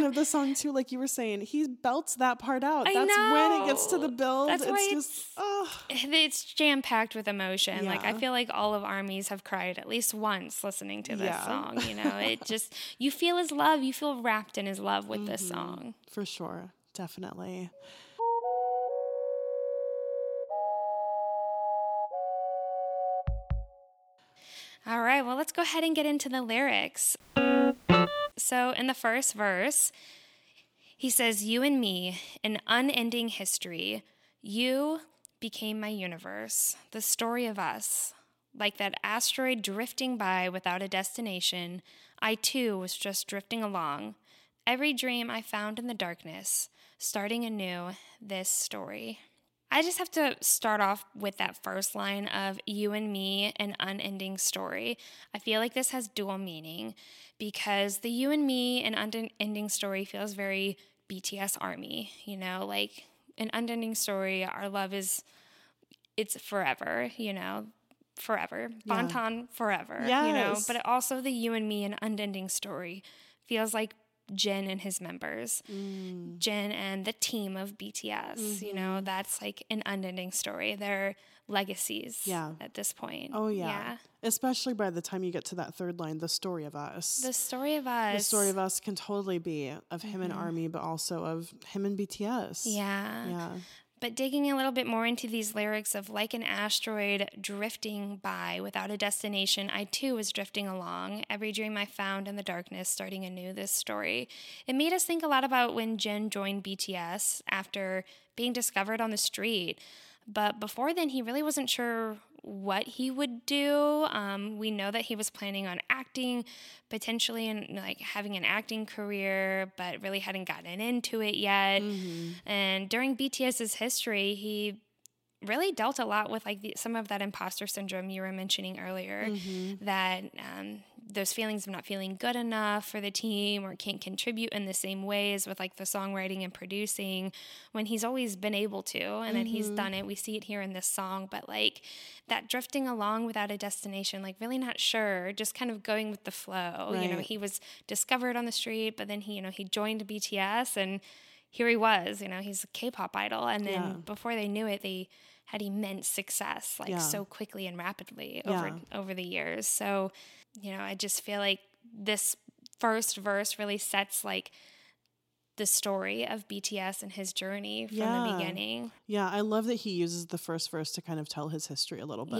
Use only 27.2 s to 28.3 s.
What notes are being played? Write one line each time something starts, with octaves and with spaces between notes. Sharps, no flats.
B3 C#4
F3 F#3 A4 D5 E6
D5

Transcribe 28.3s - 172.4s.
So, in the first verse, he says, You and me, an unending history. You became my universe, the story of us. Like that asteroid drifting by without a destination, I too was just drifting along. Every dream I found in the darkness, starting anew this story. I just have to start off with that first line of you and me, an unending story. I feel like this has dual meaning because the you and me, an unending story feels very BTS Army, you know, like an unending story. Our love is, it's forever, you know, forever. Yeah. Bangtan forever, you know, but also the you and me, an unending story feels like Jin and his members, Mm. Jin and the team of BTS. You know, Mm-hmm. that's like an unending story. Their legacies Yeah. at this point. Oh yeah. yeah. Especially by the time you get to that third line, the story of us. The story of us. the story of us can totally be of him and Mhm. Army, but also of him and BTS. Yeah. Yeah. But digging a little bit more into these lyrics of like an asteroid drifting by without a destination, I too was drifting along. Every dream I found in the darkness, starting anew this story. It made us think a lot about when Jin joined BTS after being discovered on the street. But before then, he really wasn't sure what he would do. Um, we know that he was planning on acting, potentially, and like having an acting career, but really hadn't gotten into it yet. And during BTS's history, he really dealt a lot with like the, some of that imposter syndrome you were mentioning earlier that um, those feelings of not feeling good enough for the team or can't contribute in the same ways with like the songwriting and producing when he's always been able to and then he's Mhm. done it. We see it here in this song but like that drifting along without a destination like really not sure just kind of going with the flow. You know he was discovered on the street but then he you know he joined bts and here he was you know he's a k-pop idol. And then Yeah. before they knew it they had immense success like Yeah. so quickly and rapidly Yeah. over over the years so you know i just feel like this first verse really sets like the story of bts and his journey from the beginning Yeah, I love that he uses the first verse to kind of tell his history a little bit.